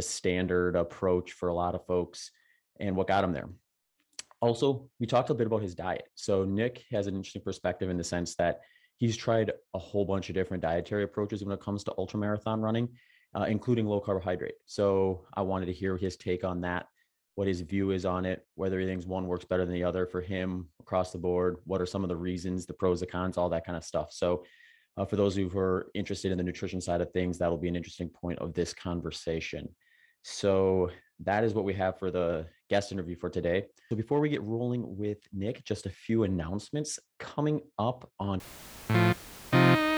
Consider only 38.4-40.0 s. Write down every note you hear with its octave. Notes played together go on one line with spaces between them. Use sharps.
A2
F3
C3 F3 D#4